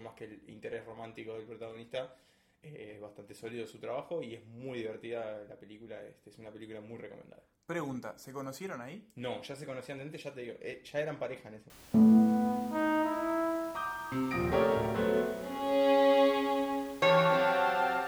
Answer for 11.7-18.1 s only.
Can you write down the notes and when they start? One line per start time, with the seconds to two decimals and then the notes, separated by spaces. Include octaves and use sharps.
11.94 A3 B3
12.72 D#4
13.05 E4
13.75 A#5 D6 D#6 G6
14.12 C3
14.31 D#1 F3 D#6 A#6 D7
14.52 A3 C#4 G4 A#4 C#5 D5
14.76 D1
14.94 F#3 A3 B3 A4 B4 C5
15.45 C#4 G#4
17.02 E3 G4 C#5 F5 A5
17.30 F#3 C4